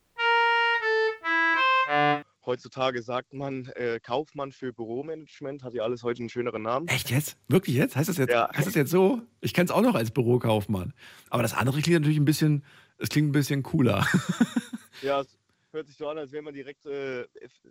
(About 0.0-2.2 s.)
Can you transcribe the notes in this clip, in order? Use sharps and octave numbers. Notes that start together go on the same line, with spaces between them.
A#4
A4
E4
C5
D3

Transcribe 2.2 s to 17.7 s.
heutzutage sagt man äh, Kaufmann für Büromanagement, hat ja alles heute einen schöneren Namen. Echt jetzt? Wirklich jetzt? Heißt das jetzt, Ja. heißt das jetzt so? Ich kenne es auch noch als Bürokaufmann. Aber das andere klingt natürlich ein bisschen, es klingt ein bisschen cooler. Ja, es hört sich so an, als wäre man direkt äh,